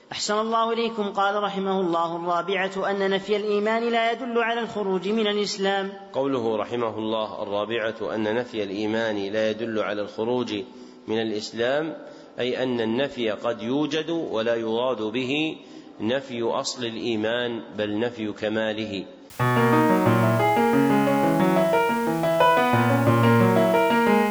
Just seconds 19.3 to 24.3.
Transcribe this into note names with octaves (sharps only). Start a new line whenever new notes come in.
B2
A#3
D#4
F#3
A#2
E4
G#4
A#3
C#3
G#3
C#4
E3
F#3
E4
A#4
A#3
E3
E4
B4
B3
A#2
C#4
A#2
A#3
F#3
E4
A#4
A#3
G#3